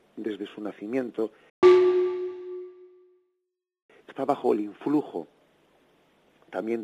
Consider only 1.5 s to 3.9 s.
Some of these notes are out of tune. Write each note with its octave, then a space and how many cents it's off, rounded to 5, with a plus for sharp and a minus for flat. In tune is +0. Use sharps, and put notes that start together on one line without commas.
F#4 -30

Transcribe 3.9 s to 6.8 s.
está bajo el influjo también